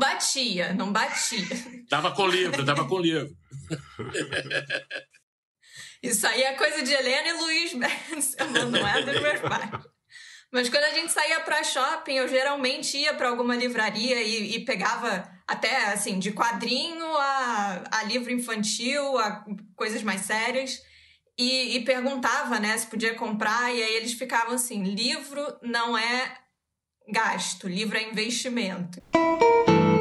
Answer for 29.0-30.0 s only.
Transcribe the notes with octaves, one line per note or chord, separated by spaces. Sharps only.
E4
A#4
G2 E3 A3 A4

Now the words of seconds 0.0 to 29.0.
batia, não batia. Dava com livro, dava com livro. Isso aí é coisa de Helena e Luiz Benson, não é dos meus pais. Mas quando a gente saía para shopping, eu geralmente ia para alguma livraria e, e, pegava até assim de quadrinho a, a livro infantil, a coisas mais sérias e, e perguntava, né, se podia comprar e aí eles ficavam assim: livro não é gasto, livro é investimento.